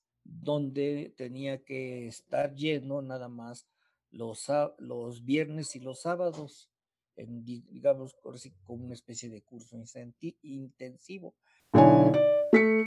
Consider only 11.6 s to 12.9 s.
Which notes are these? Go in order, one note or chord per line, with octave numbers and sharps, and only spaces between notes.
B1 D3 E4 C#5 G#5
D5
A3 B6 C#7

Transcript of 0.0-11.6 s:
donde tenía que estar lleno nada más los, los viernes y los sábados, en, digamos, como una especie de curso intensivo,